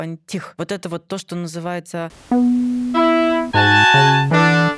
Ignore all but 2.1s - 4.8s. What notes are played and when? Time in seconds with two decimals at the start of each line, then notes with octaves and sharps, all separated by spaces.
2.31 B3
2.94 E4
3.54 G#2 F#4 G#5 A5
3.94 C#3
4.31 D3 E3 D4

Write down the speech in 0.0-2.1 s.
антих. Вот это вот то, что называется,